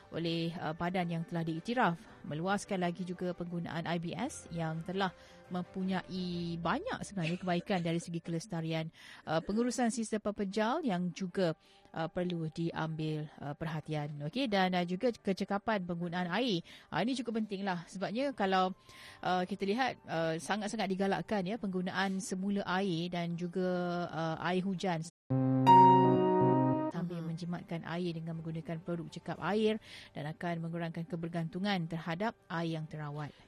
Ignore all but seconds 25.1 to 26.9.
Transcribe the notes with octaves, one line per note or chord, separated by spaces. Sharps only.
C3
F#3 A#5
D#4
C3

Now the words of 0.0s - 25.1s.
oleh uh, badan yang telah diiktiraf. Meluaskan lagi juga penggunaan IBS yang telah mempunyai banyak sebenarnya kebaikan dari segi kelestarian. Uh, pengurusan sistem pepejal yang juga uh, perlu diambil uh, perhatian. Okey dan uh, juga kecekapan penggunaan air. Uh, ini cukup pentinglah sebabnya kalau uh, kita lihat uh, sangat-sangat digalakkan ya penggunaan semula air dan juga uh, air hujan